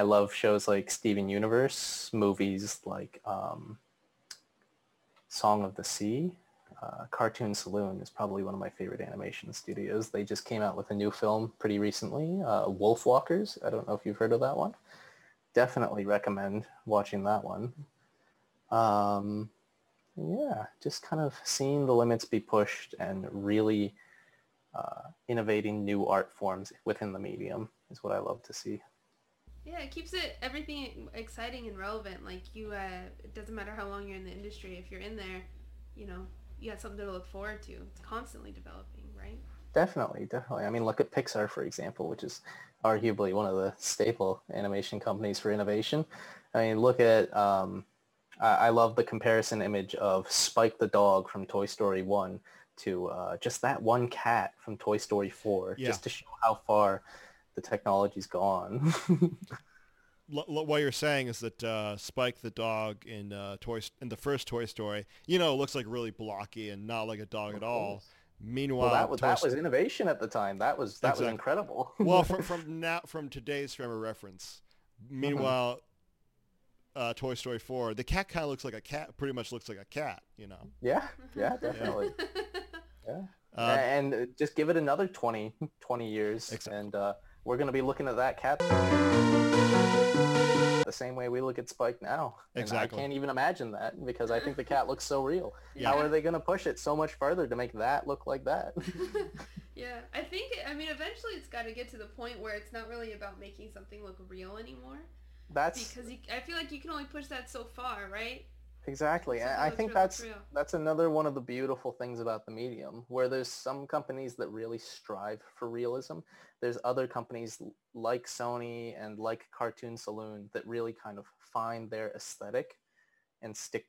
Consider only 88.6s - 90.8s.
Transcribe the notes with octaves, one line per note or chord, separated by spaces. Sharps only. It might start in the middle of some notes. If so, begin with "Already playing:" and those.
Already playing: F3 B4
F#2
D4
A#2 A#4
D4
A#2 B4
F#3
B3
D3
B3 A#4
D3